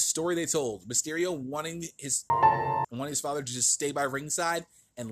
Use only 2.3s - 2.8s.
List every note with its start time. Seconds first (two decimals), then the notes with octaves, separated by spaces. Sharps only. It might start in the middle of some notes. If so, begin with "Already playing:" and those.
Already playing: A#5 C6
2.43 A5